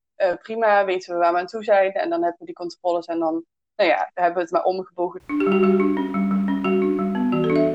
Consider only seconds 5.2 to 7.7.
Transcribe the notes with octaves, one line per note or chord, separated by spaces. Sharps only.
D4
G4
G3
F#4
G3 G4
D4
C#4
G3
G3
C#4
G3 F#4
D4
G3
B3
E3 F#4
A4
D4
E5